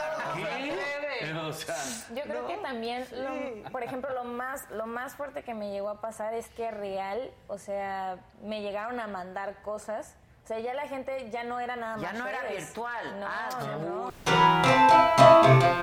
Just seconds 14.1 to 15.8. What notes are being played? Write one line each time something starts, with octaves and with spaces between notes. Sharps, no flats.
E3 F#3 A#4 B4
C4 B4 A5
E4 B4
A3 E4 B4 D#5
C3 A3
F3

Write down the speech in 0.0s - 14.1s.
¿qué? O sea, Yo creo que también, lo- por ejemplo, lo más, lo más fuerte que me llegó a pasar es que real, o sea, me llegaron a mandar cosas. O sea, ya la gente ya no era nada más. Ya no era virtual. No, Ah, no.